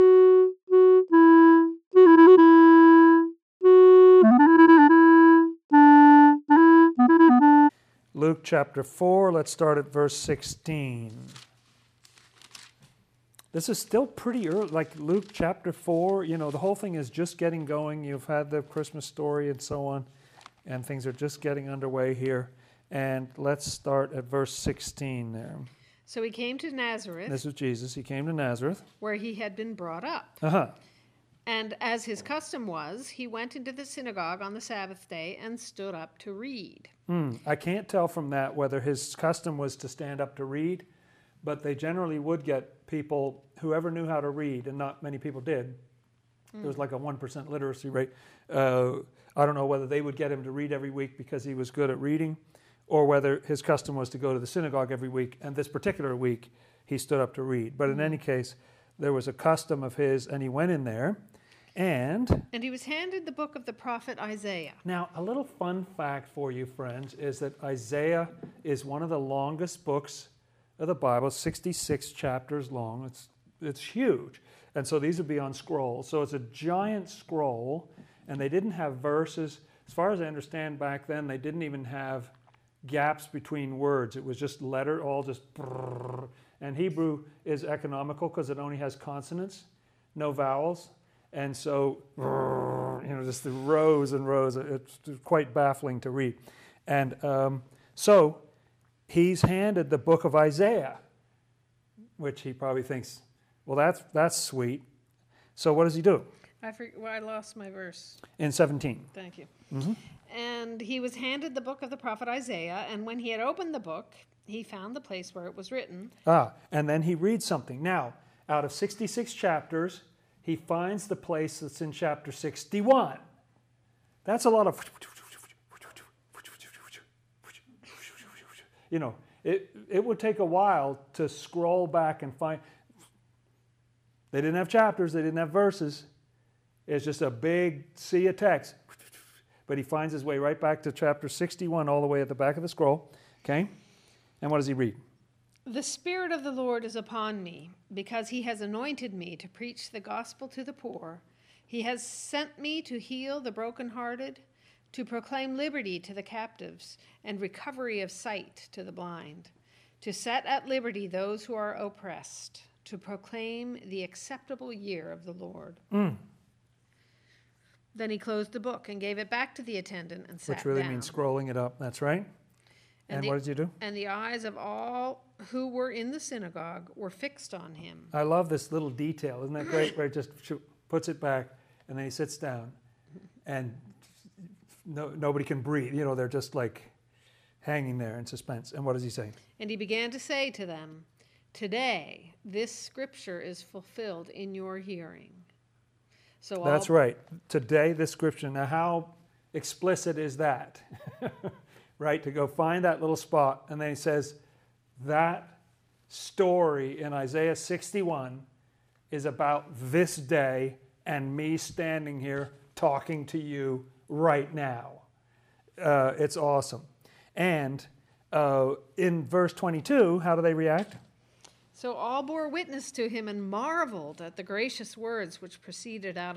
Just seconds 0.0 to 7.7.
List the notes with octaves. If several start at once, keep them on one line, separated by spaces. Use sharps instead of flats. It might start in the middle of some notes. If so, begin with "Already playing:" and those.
Already playing: F#4
F#4
E4
F#4
E4
E4
F#4
E4
F#4
A3
B3
D4
E4
E4
E4
D4
E4
D4
D4
E4
B3
E4
E4
B3
D4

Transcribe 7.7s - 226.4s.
Luke chapter 4, let's start at verse 16. This is still pretty early, like Luke chapter 4, you know, the whole thing is just getting going. You've had the Christmas story and so on, and things are just getting underway here. And let's start at verse 16 there. So he came to Nazareth, This is Jesus. He came to Nazareth. where he had been brought up. Uh huh. And as his custom was, he went into the synagogue on the Sabbath day and stood up to read. Hmm. I can't tell from that whether his custom was to stand up to read, but they generally would get people, whoever knew how to read, and not many people did. There was like a 1% literacy rate. Uh, I don't know whether they would get him to read every week because he was good at reading, or whether his custom was to go to the synagogue every week, and this particular week he stood up to read. But in mm-hmm. any case, there was a custom of his, and he went in there. And And he was handed the book of the prophet Isaiah. now, a little fun fact for you, friends, is that Isaiah is one of the longest books of the Bible, 66 chapters long. It's, it's huge. And so these would be on scrolls. So it's a giant scroll, and they didn't have verses. As far as I understand back then, they didn't even have gaps between words. It was just letter, all just. brrrr. And Hebrew is economical because it only has consonants, no vowels. And so, brrrr, you know, just the rows and rows. It's quite baffling to read. And um, so he's handed the book of Isaiah, which he probably thinks, well, that's, that's sweet. So what does he do? I for, well, I lost my verse. In 17. Thank you. And he was handed the book of the prophet Isaiah, and when he had opened the book, he found the place where it was written. Ah, and then he reads something. Now, out of 66 chapters, he finds the place that's in chapter 61. That's a lot of. You know, it, it would take a while to scroll back and find. They didn't have chapters, they didn't have verses. It's just a big sea of text. But he finds his way right back to chapter 61, all the way at the back of the scroll. Okay? And what does he read? The Spirit of the Lord is upon me, because he has anointed me to preach the gospel to the poor. He has sent me to heal the brokenhearted, to proclaim liberty to the captives, and recovery of sight to the blind, to set at liberty those who are oppressed, to proclaim the acceptable year of the Lord. Mm. Then he closed the book and gave it back to the attendant and sat which really down. means scrolling it up. That's right. And, the- what did you do? And the eyes of all who were in the synagogue were fixed on him. I love this little detail. Isn't that great? Where it just puts it back and then he sits down and no, nobody can breathe. You know, they're just like hanging there in suspense. And what does he say? And he began to say to them, Today this scripture is fulfilled in your hearing. So That's right. Today, this scripture. Now, how explicit is that? right? To go find that little spot. And then he says, that story in Isaiah 61 is about this day and me standing here talking to you right now. Uh, it's awesome. And uh, in verse 22, how do they react? So all bore witness to him and marveled at the gracious words which proceeded out